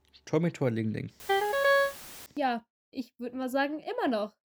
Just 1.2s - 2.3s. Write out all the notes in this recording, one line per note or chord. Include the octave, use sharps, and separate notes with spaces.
G4
G#4
C#5
C#5